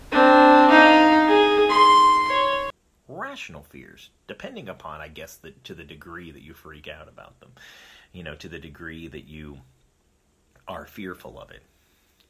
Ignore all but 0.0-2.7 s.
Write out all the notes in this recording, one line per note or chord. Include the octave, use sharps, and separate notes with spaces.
C4 D4
D#4 F5
G#4
C6
C#5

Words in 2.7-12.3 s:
rational fears, depending upon, I guess, to the degree that you freak out about them, you know, to the degree that you are fearful of it.